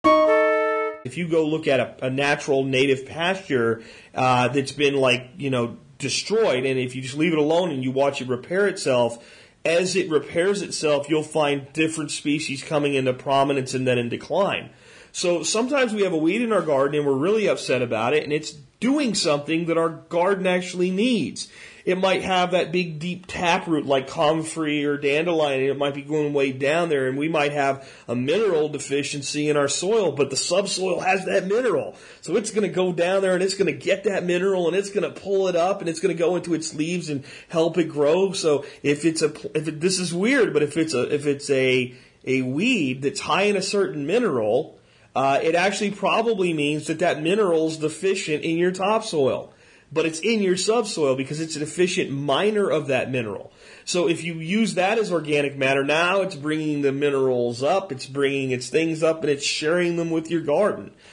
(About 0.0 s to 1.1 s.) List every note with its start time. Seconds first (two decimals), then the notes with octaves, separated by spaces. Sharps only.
0.04 D#4 C#6
0.26 A4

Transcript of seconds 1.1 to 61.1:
If you go look at a, a natural native pasture uh, that's been like you know destroyed, and if you just leave it alone and you watch it repair itself, as it repairs itself, you'll find different species coming into prominence and then in decline. So sometimes we have a weed in our garden and we're really upset about it, and it's doing something that our garden actually needs. It might have that big deep taproot like comfrey or dandelion, and it might be going way down there, and we might have a mineral deficiency in our soil, but the subsoil has that mineral. So it's going to go down there and it's going to get that mineral and it's going to pull it up and it's going to go into its leaves and help it grow. So if it's a, if it, this is weird, but if it's a, if it's a, a weed that's high in a certain mineral, uh, it actually probably means that that mineral is deficient in your topsoil. But it's in your subsoil because it's a deficient miner of that mineral. So if you use that as organic matter, now it's bringing the minerals up, it's bringing its things up, and it's sharing them with your garden.